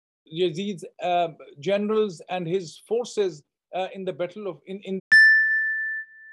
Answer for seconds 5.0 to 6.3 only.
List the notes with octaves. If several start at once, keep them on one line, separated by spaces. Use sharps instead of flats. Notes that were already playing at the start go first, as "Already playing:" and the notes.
A6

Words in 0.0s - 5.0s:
Yazid's uh, generals and his forces in the battle of in, in